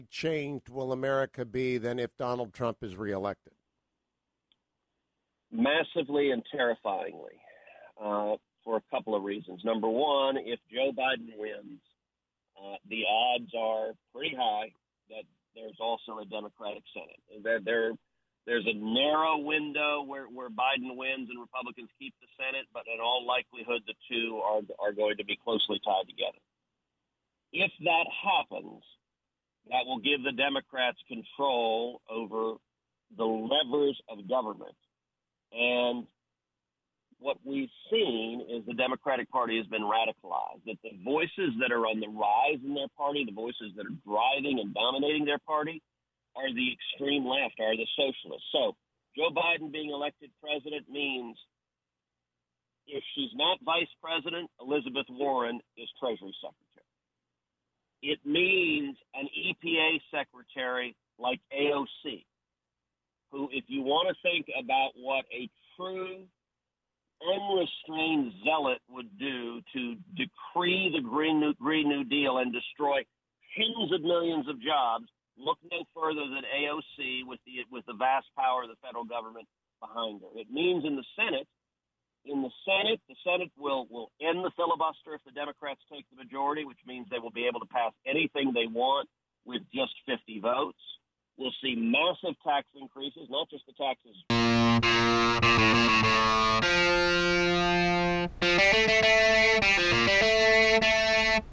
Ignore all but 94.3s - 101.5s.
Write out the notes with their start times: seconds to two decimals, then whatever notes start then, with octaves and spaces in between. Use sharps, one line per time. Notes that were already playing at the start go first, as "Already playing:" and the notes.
Already playing: A#2
94.83 A#2
95.43 A#2
95.58 A2
95.74 A#2
95.89 A2
96.04 A2
96.63 F3
98.42 F3
98.58 G3
98.73 A3
98.88 A3
99.03 A3
99.62 G3
99.78 F3
99.92 A#2
100.07 G3
100.22 A3
100.82 A3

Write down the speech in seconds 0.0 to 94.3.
changed will America be than if Donald Trump is reelected? Massively and terrifyingly, uh, for a couple of reasons. Number one, if Joe Biden wins, uh, the odds are pretty high that there's also a Democratic Senate. That there there's a narrow window where, where Biden wins and Republicans keep the Senate, but in all likelihood, the two are, are going to be closely tied together. If that happens, that will give the Democrats control over the levers of government. And what we've seen is the Democratic Party has been radicalized, that the voices that are on the rise in their party, the voices that are driving and dominating their party, are the extreme left, are the socialists. So Joe Biden being elected president means if she's not vice president, Elizabeth Warren is Treasury Secretary. It means an EPA secretary like AOC, who, if you want to think about what a true unrestrained zealot would do to decree the Green New, Green New Deal and destroy tens of millions of jobs, look no further than AOC with the with the vast power of the federal government behind her. It means in the Senate, in the Senate, the Senate will will end the filibuster if the Democrats take the majority, which means they will be able to pass anything they want with just 50 votes. We'll see massive tax increases, not just the taxes